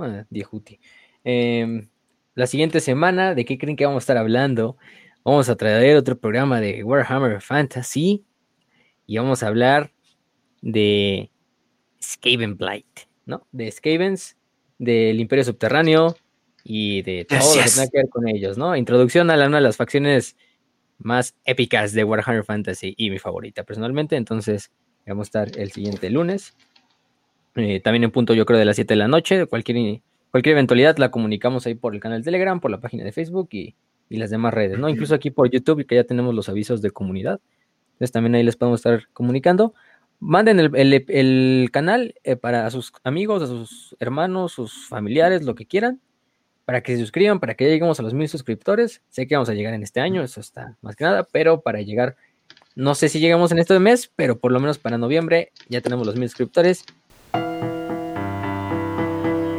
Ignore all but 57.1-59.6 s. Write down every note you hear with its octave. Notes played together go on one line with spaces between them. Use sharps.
E3 F5
E3
E3
G2
G2
E3
E3
E3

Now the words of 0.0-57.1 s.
A Diehuti. Eh, la siguiente semana, ¿de qué creen que vamos a estar hablando? Vamos a traer otro programa de Warhammer Fantasy y vamos a hablar de Skaven Blight, ¿no? De Skavens, del Imperio Subterráneo y de todo lo que tenga que ver con ellos, ¿no? Introducción a una de las facciones más épicas de Warhammer Fantasy y mi favorita personalmente. Entonces, vamos a estar el siguiente lunes. Eh, también en punto, yo creo, de las 7 de la noche. Cualquier cualquier eventualidad la comunicamos ahí por el canal de Telegram, por la página de Facebook y, las demás redes, ¿no? Incluso aquí por YouTube, que ya tenemos los avisos de comunidad. Entonces también ahí les podemos estar comunicando. Manden el, canal eh, para sus amigos, a sus hermanos, sus familiares, lo que quieran, para que se suscriban, para que lleguemos a los mil suscriptores. Sé que vamos a llegar en este año, eso está más que nada, pero para llegar, no sé si llegamos en este mes, pero por lo menos para noviembre ya tenemos los mil suscriptores